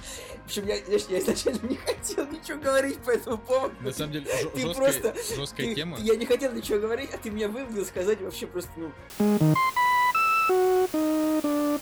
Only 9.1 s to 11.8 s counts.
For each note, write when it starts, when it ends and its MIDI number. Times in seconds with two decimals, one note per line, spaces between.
9.20 9.37 56
9.41 9.54 51
9.56 9.69 84
9.76 10.10 83
10.15 10.49 88
10.49 10.85 66
10.94 11.39 63
11.44 11.76 62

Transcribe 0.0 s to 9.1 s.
В общем, я, я, я изначально не хотел ничего говорить по этому поводу. На самом деле, жесткая, просто, жесткая ты, тема. Я не хотел ничего говорить, а ты меня вывел сказать вообще просто, ну,